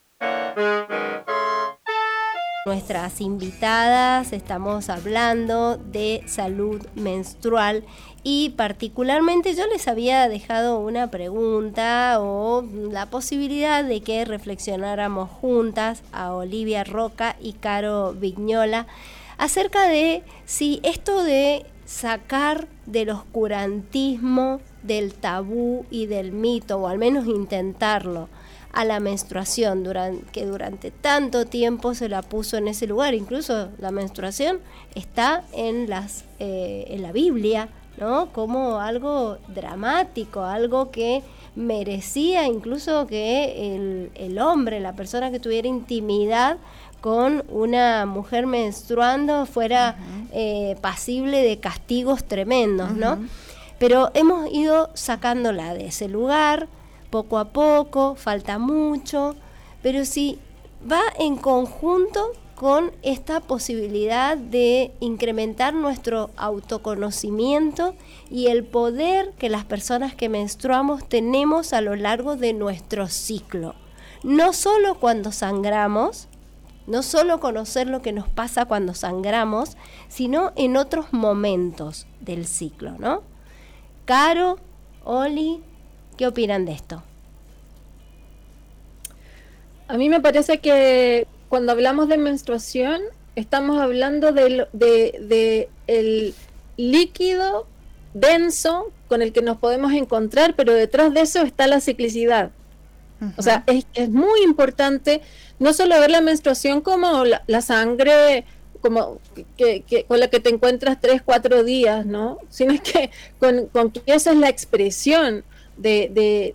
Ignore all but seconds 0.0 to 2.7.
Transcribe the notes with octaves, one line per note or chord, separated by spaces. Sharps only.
D3 E3 A#3 C#5 F#5
G#3
B2 D#3 F#3 G#3 C#4
C#3 A3 C#5 F5 C6
A4 A5
F5